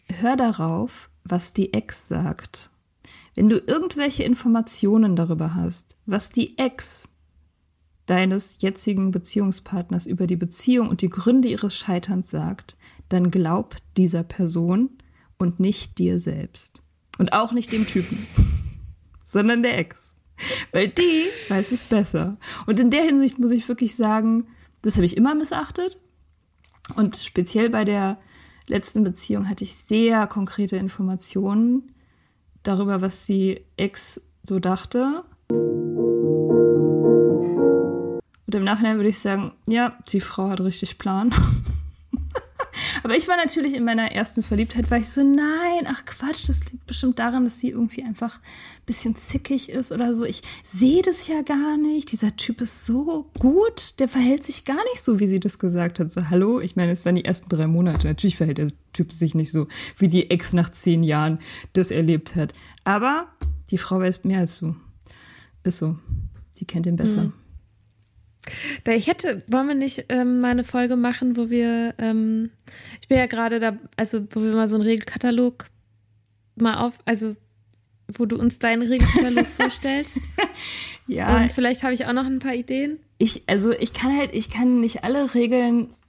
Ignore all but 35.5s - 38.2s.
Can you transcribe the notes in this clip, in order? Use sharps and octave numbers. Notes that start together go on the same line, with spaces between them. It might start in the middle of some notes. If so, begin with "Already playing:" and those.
Already playing: D#3 A#3 F4 A#4
D#3
A#3 F4 A#4
D#3
A#3 F4 A#4
D#3
A#3 F4 A#4
F3
C#4 A#4
F3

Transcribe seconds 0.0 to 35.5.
hör darauf, was die Ex sagt. Wenn du irgendwelche Informationen darüber hast, was die Ex deines jetzigen Beziehungspartners über die Beziehung und die Gründe ihres Scheiterns sagt, dann glaub dieser Person und nicht dir selbst. Und auch nicht dem Typen, sondern der Ex. Weil die weiß es besser. Und in der Hinsicht muss ich wirklich sagen, das habe ich immer missachtet. Und speziell bei der letzten Beziehung hatte ich sehr konkrete Informationen darüber, was die Ex so dachte.